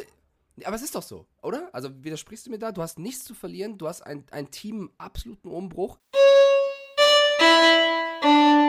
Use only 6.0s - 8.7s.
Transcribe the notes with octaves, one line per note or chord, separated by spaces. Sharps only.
C#5
D5
E4
D4